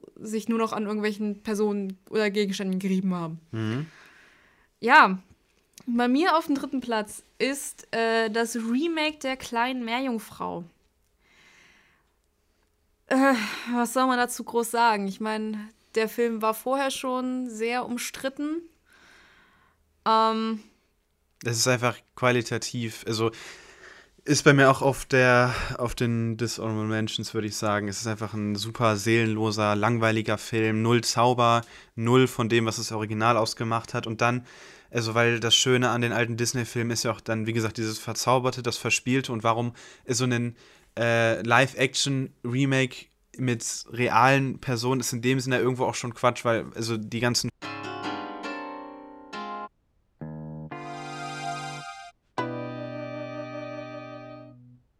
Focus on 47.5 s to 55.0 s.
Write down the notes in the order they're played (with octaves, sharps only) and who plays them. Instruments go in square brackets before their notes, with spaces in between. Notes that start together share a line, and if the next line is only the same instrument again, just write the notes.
[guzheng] G#2 C#3 D5 E5 G#5 C6
F4 F#4
G3 G#3 B3 D4 D#4 F5
C4 D4 A#4 C#5 A5
G#3 C4 F4
[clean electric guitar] D#2
[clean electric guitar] D3 B3 F4 [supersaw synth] F5 G5 D#6
[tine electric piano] B2 B3 [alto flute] D4 [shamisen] E4 B4 [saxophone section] G4 D5 D#5